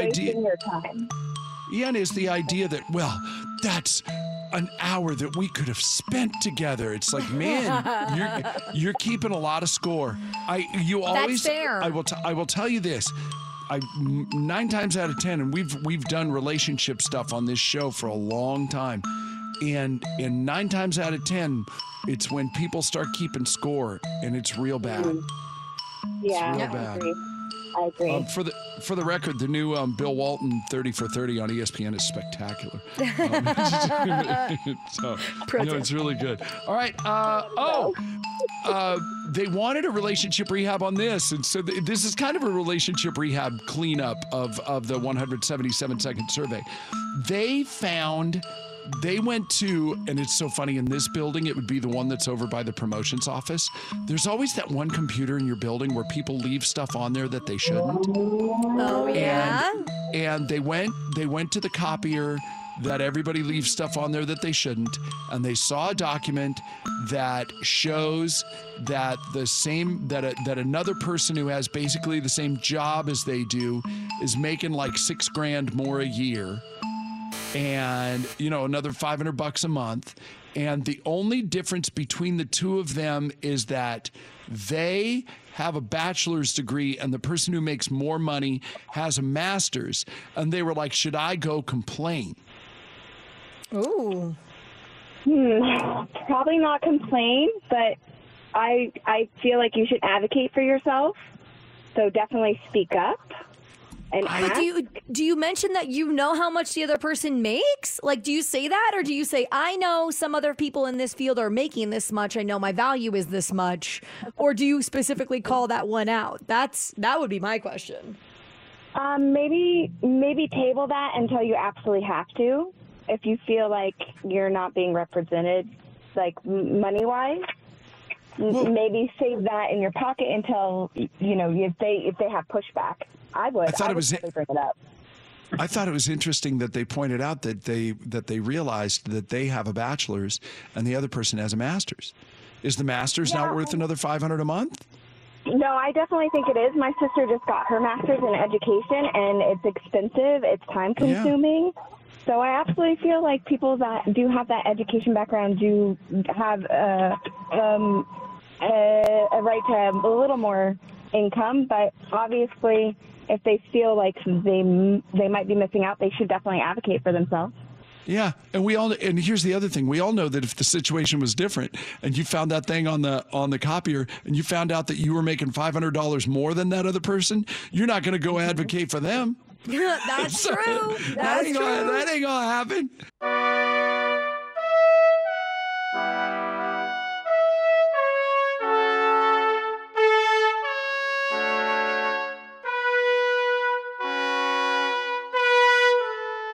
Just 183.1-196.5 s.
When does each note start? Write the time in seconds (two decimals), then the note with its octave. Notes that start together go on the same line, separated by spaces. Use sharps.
183.22 B3 F#4 D5
184.57 E5
185.25 F#5
185.92 G3 B3 E4 G4
186.59 F#5
187.27 E5
187.94 C#5
188.61 C#4 F#4 A4
189.96 A4
190.63 C#5
191.31 A3 D4 F#4
192.65 B4
194.00 C#4 F#4 B4
195.34 B4
196.01 A4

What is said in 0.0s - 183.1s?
idea Yeah, and is the idea that well, that's an hour that we could have spent together. It's like, man, you're you're keeping a lot of score. I you always That's fair. I will t- I will tell you this. I m- nine times out of ten, and we've we've done relationship stuff on this show for a long time, and and nine times out of ten, it's when people start keeping score, and it's real bad. Yeah, real I bad. agree. I agree. Um, for the for the record, the new um, Bill Walton thirty for thirty on ESPN is spectacular. Um, so, no, it's really good. All right. Uh, oh, uh, they wanted a relationship rehab on this, and so th- this is kind of a relationship rehab cleanup of of the 177 second survey. They found. They went to, and it's so funny in this building, it would be the one that's over by the promotions office. There's always that one computer in your building where people leave stuff on there that they shouldn't. Oh, yeah. And, and they went they went to the copier that everybody leaves stuff on there that they shouldn't, and they saw a document that shows that the same that a, that another person who has basically the same job as they do is making like six grand more a year and you know another 500 bucks a month and the only difference between the two of them is that they have a bachelor's degree and the person who makes more money has a master's and they were like should i go complain Ooh. Hmm, probably not complain, but I I feel like you should advocate for yourself. So definitely speak up. And But ask. do you do you mention that you know how much the other person makes? Like, do you say that, or do you say, "I know some other people in this field are making this much. I know my value is this much," or do you specifically call that one out? That's that would be my question. Um, maybe maybe table that until you absolutely have to. If you feel like you're not being represented, like money wise, maybe save that in your pocket until you know if they if they have pushback. I would. I thought it would was- totally bring it up. I thought it was interesting that they pointed out that they that they realized that they have a bachelor's and the other person has a master's. Is the master's not worth another five hundred a month? No, I definitely think it is. My sister just got her master's in education, and it's expensive. It's time consuming. So I absolutely feel like people that do have that education background do have uh, um, a, a right to a little more income. But obviously, if they feel like they they might be missing out, they should definitely advocate for themselves. Yeah, and we all and here's the other thing: we all know that if the situation was different, and you found that thing on the on the copier, and you found out that you were making five hundred dollars more than that other person, you're not going to go advocate for them. That's So, true. that That's ain't gonna, that ain't gonna happen.